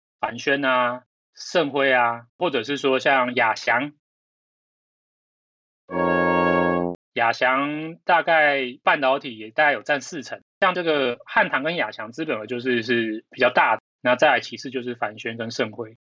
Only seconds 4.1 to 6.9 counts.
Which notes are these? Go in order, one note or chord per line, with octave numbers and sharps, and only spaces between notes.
F2 D#4 A#4 C#5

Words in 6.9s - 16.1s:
亚翔大概半导体也大概有占四成。像这个汉唐跟亚翔资本额就是是比较大的，那再来其次就是凡轩跟盛辉。